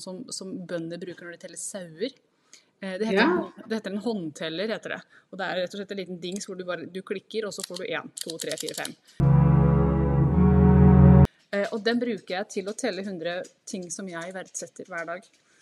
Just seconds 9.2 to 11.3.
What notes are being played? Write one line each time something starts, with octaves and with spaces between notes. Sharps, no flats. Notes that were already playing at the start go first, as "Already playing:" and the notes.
Already playing: C#2 C#3 E3
D#2 C#3 F#3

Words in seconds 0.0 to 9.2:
som, som bønder bruker når de teller sauer. Eh, det heter, ja. det heter, en håndteller, heter det. Og det er rett og slett en liten dings hvor du, bare, du klikker, og så får du én, to, tre, fire, fem.